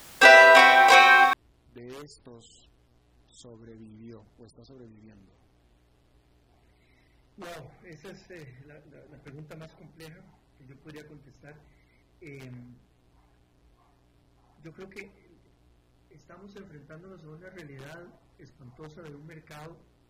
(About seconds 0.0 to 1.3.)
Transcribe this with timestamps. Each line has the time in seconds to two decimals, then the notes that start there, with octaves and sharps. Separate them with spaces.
0.21 C4 G4 B4 E5
0.55 C4 F#4 C5 G5
0.88 C4 F#4 C5 G5